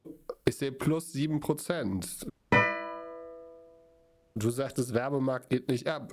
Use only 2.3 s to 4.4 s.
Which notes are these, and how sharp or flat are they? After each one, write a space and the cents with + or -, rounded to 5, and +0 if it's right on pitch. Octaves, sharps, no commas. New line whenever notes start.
E4 +10 B4 +5 D5 +45